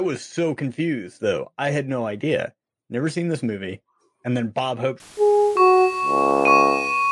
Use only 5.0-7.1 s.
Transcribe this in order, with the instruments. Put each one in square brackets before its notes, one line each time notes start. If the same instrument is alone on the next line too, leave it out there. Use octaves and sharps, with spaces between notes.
[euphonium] G#4
[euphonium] F#4 [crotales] C#6
[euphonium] C#2
[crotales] C#6 D#7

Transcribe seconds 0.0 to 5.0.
was so confused, though. I had no idea. Never seen this movie, and then Bob Hope